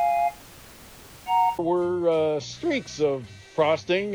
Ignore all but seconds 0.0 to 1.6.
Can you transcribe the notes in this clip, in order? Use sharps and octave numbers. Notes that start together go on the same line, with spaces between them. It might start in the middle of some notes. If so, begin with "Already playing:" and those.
Already playing: F5 G#5
F#5 A#5